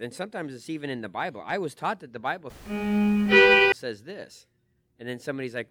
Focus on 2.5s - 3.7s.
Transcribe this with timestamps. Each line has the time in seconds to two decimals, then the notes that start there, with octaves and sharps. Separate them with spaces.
2.67 G#3
3.28 G4 B4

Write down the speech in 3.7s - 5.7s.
says this. And then somebody's like,